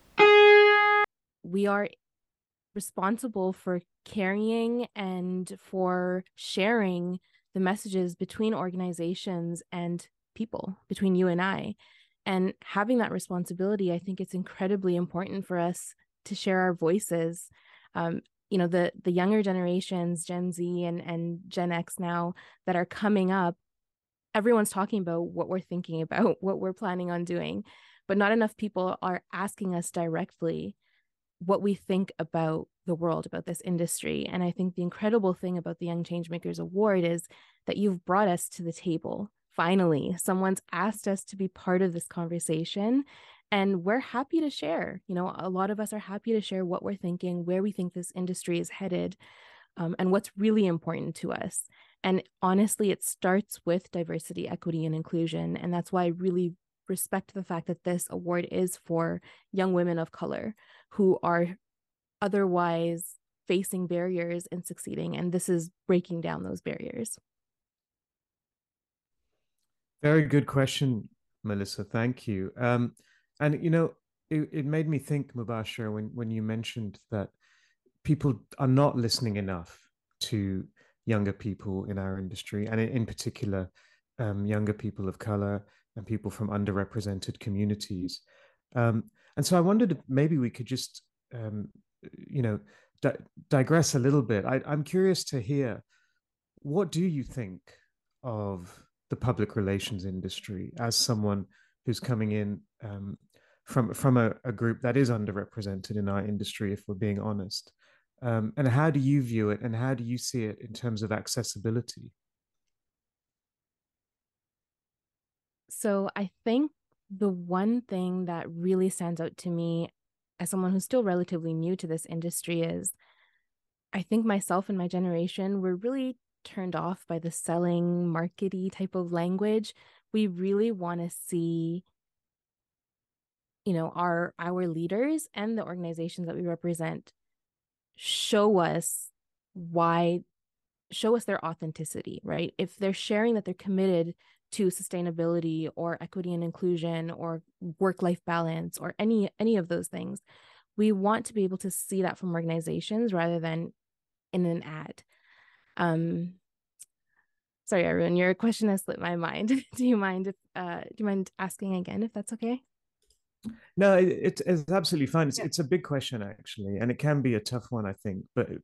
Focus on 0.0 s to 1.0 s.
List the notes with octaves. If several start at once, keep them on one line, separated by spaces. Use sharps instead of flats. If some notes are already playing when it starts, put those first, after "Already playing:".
G#4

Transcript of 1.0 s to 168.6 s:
we are responsible for carrying and for sharing the messages between organizations and people, between you and I. And having that responsibility, I think it's incredibly important for us to share our voices. Um, you know, the the younger generations, Gen Z and and Gen X now that are coming up, everyone's talking about what we're thinking about, what we're planning on doing, but not enough people are asking us directly what we think about the world, about this industry. And I think the incredible thing about the Young Changemakers Award is that you've brought us to the table. Finally, someone's asked us to be part of this conversation. And we're happy to share. You know, a lot of us are happy to share what we're thinking, where we think this industry is headed, um, and what's really important to us. And honestly, it starts with diversity, equity, and inclusion. And that's why I really respect the fact that this award is for young women of color who are otherwise facing barriers and succeeding. And this is breaking down those barriers. Very good question, Melissa. Thank you. Um, and you know, it, it made me think, Mubashir, when when you mentioned that people are not listening enough to younger people in our industry, and in, particular, um, younger people of color and people from underrepresented communities. Um, and so I wondered if maybe we could just, um, you know, di- digress a little bit. I, I'm curious to hear what do you think of the public relations industry as someone who's coming in um, from from a, a, group that is underrepresented in our industry, if we're being honest. Um, and how do you view it, and how do you see it in terms of accessibility? So I think the one thing that really stands out to me as someone who's still relatively new to this industry is I think myself and my generation were really turned off by the selling markety type of language. We really want to see you know our our leaders and the organizations that we represent show us why show us their authenticity right? If they're sharing that they're committed to sustainability or equity and inclusion or work life balance or any any of those things we want to be able to see that from organizations rather than in an ad um, sorry, Arun, your question has slipped my mind. do you mind if uh, do you mind asking again if that's okay? No, it, it's absolutely fine. It's, yeah. it's a big question actually, and it can be a tough one, I think, but